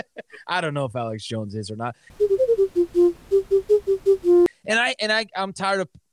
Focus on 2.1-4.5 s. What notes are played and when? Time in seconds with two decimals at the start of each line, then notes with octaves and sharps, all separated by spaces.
2.20 G#4
2.30 G4
2.39 C5
2.48 A#4
2.58 G4
2.76 F4
2.95 F4
3.31 G4
3.51 G4
3.69 G#4
3.87 G4
4.06 G4
4.25 F4